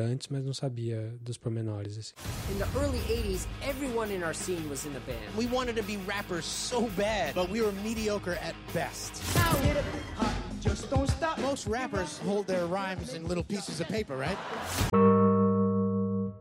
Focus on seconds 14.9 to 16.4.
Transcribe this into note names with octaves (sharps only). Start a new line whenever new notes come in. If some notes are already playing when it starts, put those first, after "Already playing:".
G#2 G3 A#4 D#5 C#6 E6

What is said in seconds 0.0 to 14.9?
antes, mas não sabia dos pormenores. Assim. In the early 80s, everyone in our scene was in the band. We wanted to be rappers so bad, but we were mediocre at best. Now hit it, hot, just don't stop. Most rappers hold their rhymes in little pieces of paper, right?